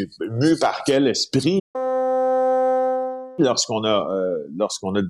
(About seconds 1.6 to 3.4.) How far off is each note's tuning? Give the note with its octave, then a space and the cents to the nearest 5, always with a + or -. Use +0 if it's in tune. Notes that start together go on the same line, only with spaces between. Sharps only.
C4 -25